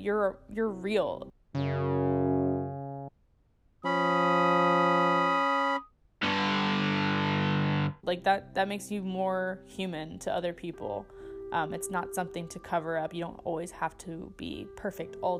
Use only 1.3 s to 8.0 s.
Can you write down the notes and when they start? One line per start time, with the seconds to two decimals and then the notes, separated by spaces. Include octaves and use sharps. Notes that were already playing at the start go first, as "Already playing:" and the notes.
1.55 F#2 C#3
3.85 F3 C#4 B5 D#6
6.23 G2 D3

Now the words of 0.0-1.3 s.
you're you're real.